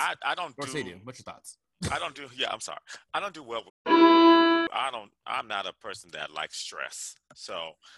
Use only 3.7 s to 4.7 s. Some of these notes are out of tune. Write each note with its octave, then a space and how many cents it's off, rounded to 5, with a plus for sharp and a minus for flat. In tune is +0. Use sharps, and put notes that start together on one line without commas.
E4 +15